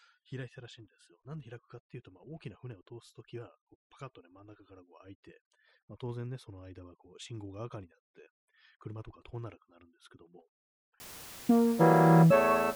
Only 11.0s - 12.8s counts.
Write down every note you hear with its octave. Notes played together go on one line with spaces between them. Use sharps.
A#3
E3 F#3 G3 A#3
E2 A3 C#5 E6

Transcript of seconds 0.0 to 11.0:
開いたらしいんですよ。なんで開くかっていうと、まあ、大きな船を通すときは、パカッとね、真ん中からこう開いて、まあ、当然ね、その間はこう信号が赤になって、車とか通らなくなるんですけども、